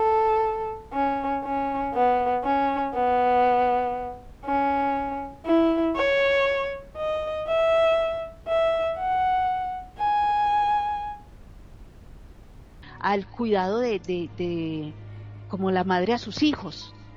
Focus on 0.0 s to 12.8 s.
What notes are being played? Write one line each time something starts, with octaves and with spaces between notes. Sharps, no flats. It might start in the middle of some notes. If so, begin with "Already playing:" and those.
Already playing: A4
C#4
C#4
B3
C#4
B3
C#4
E4
C#5
D#5
E5
E5
F#5
G#5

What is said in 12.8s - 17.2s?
al cuidado de, de- como la madre a sus hijos,